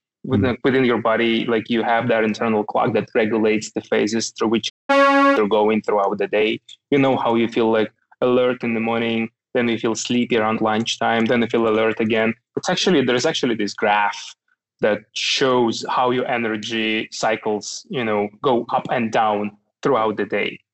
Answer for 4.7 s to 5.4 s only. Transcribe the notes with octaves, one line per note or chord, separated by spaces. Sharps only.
C#4